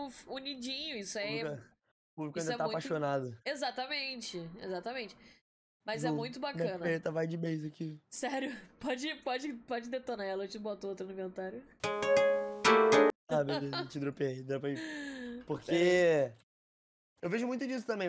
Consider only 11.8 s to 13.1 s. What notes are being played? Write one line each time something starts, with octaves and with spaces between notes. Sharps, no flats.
G#3
C#5
G#4
A3 A#3 E4 F#4 G4 D5
G#3 D4 D#4 G#4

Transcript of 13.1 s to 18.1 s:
Ah, beleza, te dropei, dropei. Porque eu vejo muito disso também.